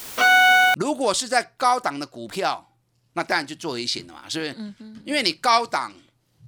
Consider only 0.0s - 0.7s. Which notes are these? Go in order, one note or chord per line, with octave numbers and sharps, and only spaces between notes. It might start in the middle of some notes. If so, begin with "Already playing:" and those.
F#5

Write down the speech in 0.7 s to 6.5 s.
如果是在高档的股票，那当然就做危险了嘛，是不是？因为你高档，